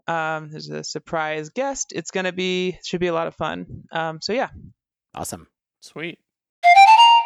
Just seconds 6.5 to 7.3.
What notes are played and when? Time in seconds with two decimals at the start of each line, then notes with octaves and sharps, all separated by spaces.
6.64 F5
6.75 G5
6.87 A5
6.97 A#5